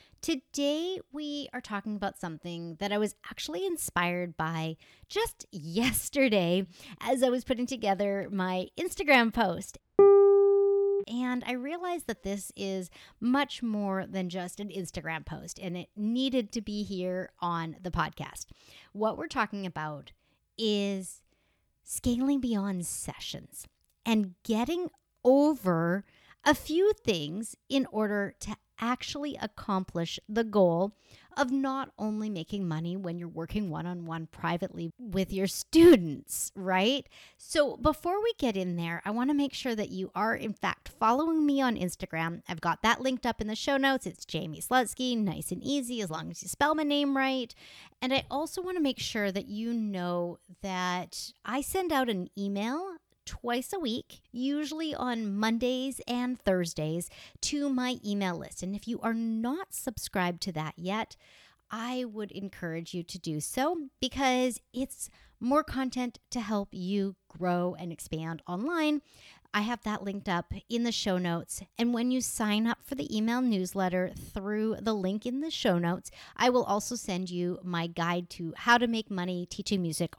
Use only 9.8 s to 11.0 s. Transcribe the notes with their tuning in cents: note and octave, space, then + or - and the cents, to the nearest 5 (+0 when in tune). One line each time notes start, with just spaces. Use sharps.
G4 +30